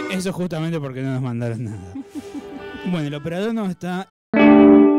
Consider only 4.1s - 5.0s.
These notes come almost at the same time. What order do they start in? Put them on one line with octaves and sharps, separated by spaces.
A3 D4 G4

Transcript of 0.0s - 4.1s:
eso justamente porque no nos mandaron nada. Bueno, el operador nos está